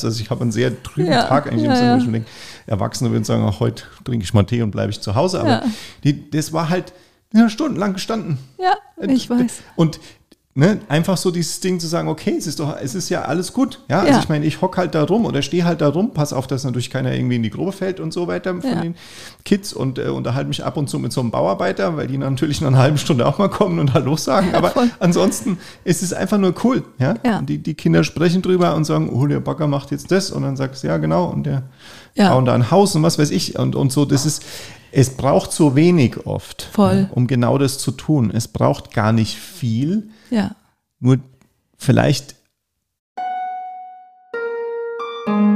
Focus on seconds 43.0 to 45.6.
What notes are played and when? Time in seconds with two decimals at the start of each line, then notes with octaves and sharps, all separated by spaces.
43.17 F#5
44.34 A#4
44.99 D6
45.27 G#3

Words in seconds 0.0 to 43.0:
Also ich habe einen sehr trüben Ja, Tag eigentlich im ja, wo ja. denke, Erwachsene würden sagen, ach, heute trinke ich mal Tee und bleibe ich zu Hause. Aber Ja. die, das war halt ja, stundenlang gestanden. Ja, ich weiß. Und ne, einfach so dieses Ding zu sagen, okay, es ist doch, es ist ja alles gut. Ja, also Ja. ich meine, ich hock halt da rum oder stehe halt da rum, pass auf, dass natürlich keiner irgendwie in die Grube fällt und so weiter von Ja. den Kids und äh, unterhalte mich ab und zu mit so einem Bauarbeiter, weil die natürlich nach einer halben Stunde auch mal kommen und Hallo sagen. Aber voll. ansonsten ist es einfach nur cool. Ja? Ja. Und Die, die Kinder sprechen drüber und sagen, oh, der Bagger macht jetzt das und dann sagst du, ja, genau, und der Ja. bauen da ein Haus und was weiß ich und, und so. Das ist, es braucht so wenig oft, Voll. ja, um genau das zu tun. Es braucht gar nicht viel, Ja, nur vielleicht